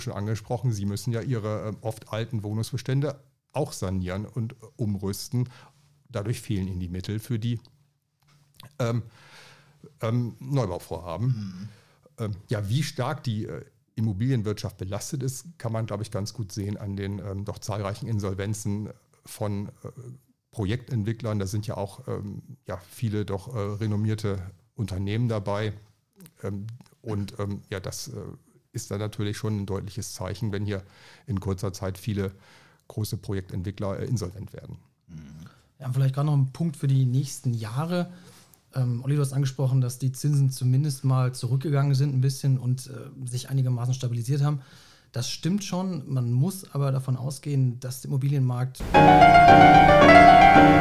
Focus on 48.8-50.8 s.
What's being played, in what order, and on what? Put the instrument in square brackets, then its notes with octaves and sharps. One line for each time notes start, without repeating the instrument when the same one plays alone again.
[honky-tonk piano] G2 D#3 F#3 [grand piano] G#5
[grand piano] F#5
F5
F5
[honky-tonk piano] G2 D#3 F#3 [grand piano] G5
[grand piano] F#5
G5
D5
[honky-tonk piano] G2 D#3 F#3 [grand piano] C#5
[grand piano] E5
F5
F#5
G5
[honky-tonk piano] G2 D#3 F#3 [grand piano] G5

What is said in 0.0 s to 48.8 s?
schon angesprochen, Sie müssen ja Ihre äh, oft alten Wohnungsbestände auch sanieren und äh, umrüsten. Dadurch fehlen Ihnen die Mittel für die ähm, ähm, Neubauvorhaben. Mhm. Ähm, ja, wie stark die äh, Immobilienwirtschaft belastet ist, kann man, glaube ich, ganz gut sehen an den ähm, doch zahlreichen Insolvenzen von äh, Projektentwicklern. Da sind ja auch ähm, ja, viele doch äh, renommierte Unternehmen dabei. Ähm, und ähm, ja, das äh, ist dann natürlich schon ein deutliches Zeichen, wenn hier in kurzer Zeit viele große Projektentwickler äh, insolvent werden. Ja, vielleicht gerade noch ein Punkt für die nächsten Jahre. Ähm, Olli, du hast angesprochen, dass die Zinsen zumindest mal zurückgegangen sind ein bisschen und äh, sich einigermaßen stabilisiert haben. Das stimmt schon. Man muss aber davon ausgehen, dass der Immobilienmarkt